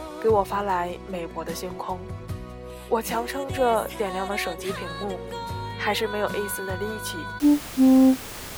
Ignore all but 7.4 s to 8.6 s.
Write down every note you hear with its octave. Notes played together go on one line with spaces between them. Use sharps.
D4
C4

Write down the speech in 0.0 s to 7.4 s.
给我发来美国的星空，我强撑着点亮了手机屏幕，还是没有一丝的力气。